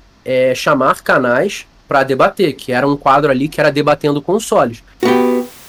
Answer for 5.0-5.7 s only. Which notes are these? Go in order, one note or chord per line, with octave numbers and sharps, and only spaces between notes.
B3 F#4 G4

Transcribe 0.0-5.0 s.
é, chamar canais para debater, que era um quadro ali que era debatendo consoles.